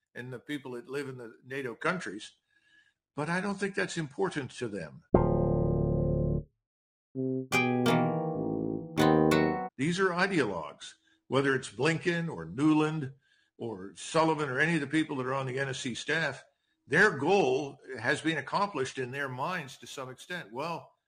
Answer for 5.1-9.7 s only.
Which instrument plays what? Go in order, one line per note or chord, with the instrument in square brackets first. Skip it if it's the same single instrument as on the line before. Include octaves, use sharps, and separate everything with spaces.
[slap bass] D1 F3
[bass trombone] C3
[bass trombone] B2 [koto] G4 G#4 G5
[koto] D#3 E3 A#3
[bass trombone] A1
[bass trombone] D#2 [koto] D#3 B3 C4
[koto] F#3 F#4 E5